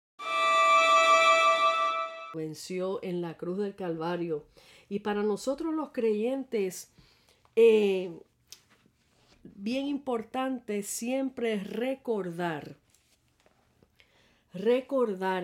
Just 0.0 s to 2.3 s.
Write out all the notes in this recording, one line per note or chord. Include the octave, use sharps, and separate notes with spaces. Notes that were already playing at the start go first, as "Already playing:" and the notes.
E5 D6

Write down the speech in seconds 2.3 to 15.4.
venció en la cruz del Calvario. Y para nosotros los creyentes, eh, bien importante siempre es recordar, recordar